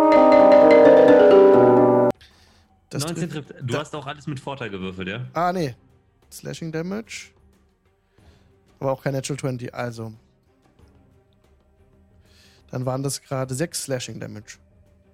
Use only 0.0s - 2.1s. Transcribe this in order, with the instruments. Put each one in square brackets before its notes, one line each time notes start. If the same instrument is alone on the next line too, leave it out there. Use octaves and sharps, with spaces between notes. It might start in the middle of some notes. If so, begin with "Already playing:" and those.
Already playing: [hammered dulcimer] D4 D#4 G#4
[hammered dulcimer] C4 [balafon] D5
[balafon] D5
[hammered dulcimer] G3
[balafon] D5
[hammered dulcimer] D#3
[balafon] D5
[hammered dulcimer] D3 [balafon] C5
[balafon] B4
[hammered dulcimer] D3 [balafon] B4
[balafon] G#4
[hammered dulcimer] G3 [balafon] G4
[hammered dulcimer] B2
D4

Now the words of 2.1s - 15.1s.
Das 19 trifft. Du da- hast auch alles mit Vorteil gewürfelt, ja? Ah, nee. Slashing Damage. Aber auch kein Natural 20. Also. Dann waren das gerade 6 Slashing Damage.